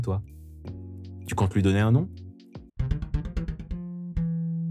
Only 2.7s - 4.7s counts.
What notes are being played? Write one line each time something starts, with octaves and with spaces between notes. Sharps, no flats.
C3
D3
D#3
D3
F3
E3
D#3
E3
F3
E3